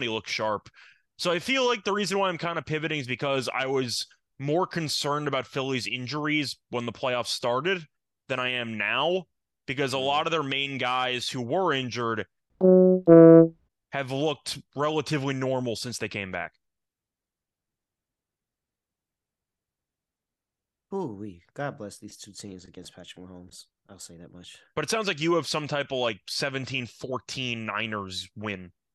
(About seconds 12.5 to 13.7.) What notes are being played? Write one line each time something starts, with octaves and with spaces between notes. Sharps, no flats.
F#3
E3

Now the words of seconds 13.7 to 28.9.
have looked relatively normal since they came back. We God bless these two teams against Patrick Mahomes. I'll say that much. But it sounds like you have some type of like 17 14 Niners win